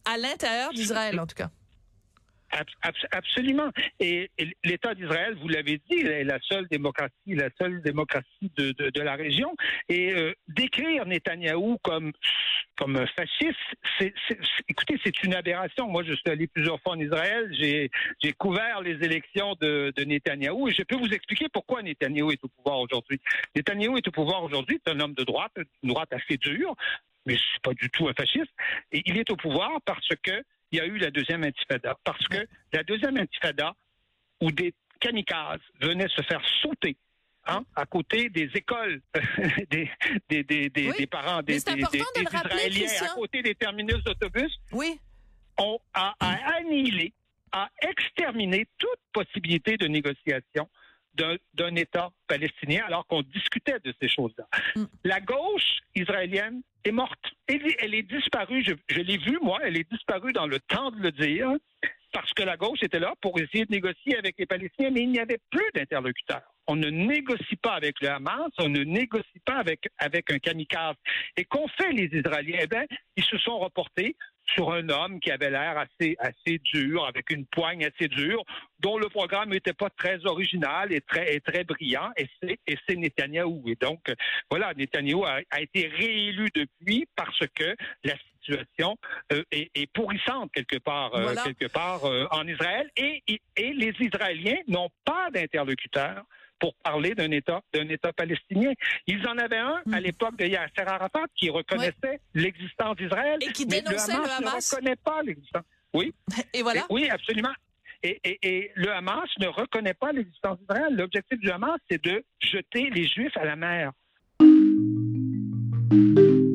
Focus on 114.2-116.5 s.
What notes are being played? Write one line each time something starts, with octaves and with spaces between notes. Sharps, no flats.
C4 D#4
G#3
A#2
A#2
C4
G#3
A#2
A#2
G#3 D#4
D#3
G4
C4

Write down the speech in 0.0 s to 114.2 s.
Euh, À l'intérieur d'Israël, en tout cas. Absolument. Et, l'État d'Israël, vous l'avez dit, est la seule démocratie, la seule démocratie de, de, la région. Et euh, décrire Netanyahou comme comme fasciste, c'est, écoutez, c'est une aberration. Moi, je suis allé plusieurs fois en Israël, j'ai, j'ai couvert les élections de, de Netanyahou et je peux vous expliquer pourquoi Netanyahou est au pouvoir aujourd'hui. Netanyahou est au pouvoir aujourd'hui, c'est un homme de droite, une droite assez dure, mais c'est pas du tout un fasciste. Et il est au pouvoir parce que il y a eu la deuxième intifada. Parce que la deuxième intifada, où des kamikazes venaient se faire sauter Hein, à côté des écoles, des, des, des, des, parents, des, des, Israéliens, à côté des terminus d'autobus, oui. on a, a annihilé, a exterminé toute possibilité de négociation d'un État palestinien alors qu'on discutait de ces choses-là. Mm. La gauche israélienne est morte. Elle, elle est disparue, je, je l'ai vue, moi, elle est disparue dans le temps de le dire, parce que la gauche était là pour essayer de négocier avec les Palestiniens, mais il n'y avait plus d'interlocuteurs. On ne négocie pas avec le Hamas, on ne négocie pas avec, avec un kamikaze. Et qu'ont fait les Israéliens? Eh bien, ils se sont reportés sur un homme qui avait l'air assez assez dur, avec une poigne assez dure, dont le programme n'était pas très original et très et très brillant, et c'est et c'est Netanyahou. Et donc voilà, Netanyahou a, a, été réélu depuis parce que la situation euh, est, est, pourrissante quelque part euh, quelque part euh, en Israël et et les Israéliens n'ont pas d'interlocuteur pour parler d'un État, d'un État palestinien. Ils en avaient un à hmm. l'époque de Yasser Arafat qui reconnaissait l'existence d'Israël. Et qui dénonçait le Hamas. Ne reconnaît pas l'existence. Oui. Et voilà. oui, absolument. Et, et, et le Hamas ne reconnaît pas l'existence d'Israël. L'objectif du Hamas, c'est de jeter les Juifs à la mer.